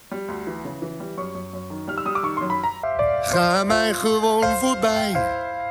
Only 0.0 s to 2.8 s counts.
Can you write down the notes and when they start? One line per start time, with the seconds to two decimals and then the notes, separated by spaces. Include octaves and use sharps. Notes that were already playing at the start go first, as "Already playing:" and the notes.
0.11 G3
0.28 D2
0.47 E3
0.65 C#3
0.82 E3
1.00 G3
1.17 F#2 C#6
1.35 F#2
1.53 F#2
1.70 D#3
1.88 G3 F6
1.98 E6
2.05 G3 D#6
2.15 D6
2.23 D#3 C#6
2.37 F#2 C6
2.50 B5
2.64 A#5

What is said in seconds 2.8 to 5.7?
Ga mij gewoon voorbij,